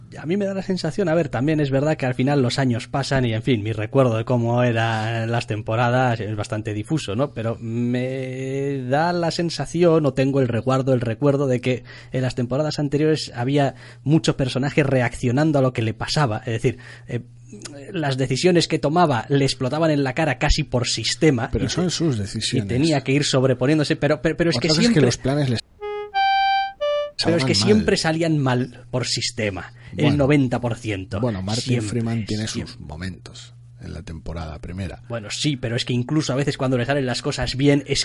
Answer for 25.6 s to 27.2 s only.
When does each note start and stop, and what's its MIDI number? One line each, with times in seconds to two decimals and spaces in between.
25.81 26.04 68
26.15 26.67 79
26.81 27.04 74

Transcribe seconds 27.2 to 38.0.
pero es que mal. siempre salían mal por sistema, el Bueno. 90%. Bueno, Martin Siempre, Freeman tiene siempre. sus momentos en la temporada primera. Bueno, sí, pero es que incluso a veces cuando le salen las cosas bien es